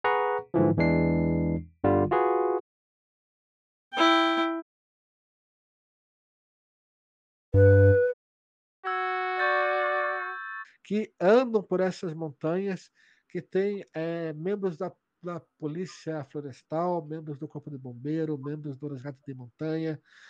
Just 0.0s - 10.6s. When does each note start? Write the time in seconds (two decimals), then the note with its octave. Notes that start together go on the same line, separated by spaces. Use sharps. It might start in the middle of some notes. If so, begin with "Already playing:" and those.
0.04 G#4 B4 F#5 A#5 C#6
0.54 G#2 D3 E3 F3
0.77 E2 E3 G#3 D4 C7
1.84 G1 D3 G3 F4
2.11 F4 F#4 G#4 B4
3.94 E4 G5
7.54 G2 B4
8.86 F#4 E6 G#6
9.39 D5 C#6 G6 A6